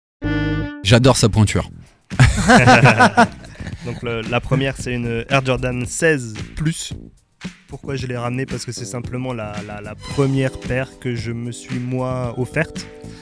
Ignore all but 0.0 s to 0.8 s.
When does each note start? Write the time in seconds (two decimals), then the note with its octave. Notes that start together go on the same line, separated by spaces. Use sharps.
0.24 G#1 D#3 D4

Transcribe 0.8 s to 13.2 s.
J'adore sa pointure. Donc le- la première c'est une Air Jordan 16 Plus. Pourquoi je l'ai ramené Parce que c'est simplement la, la- la première paire que je me suis moi offerte.